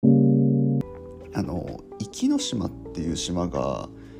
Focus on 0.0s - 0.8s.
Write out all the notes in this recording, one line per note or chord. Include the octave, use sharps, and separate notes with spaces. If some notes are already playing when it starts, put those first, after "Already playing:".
C#3 G3 A#3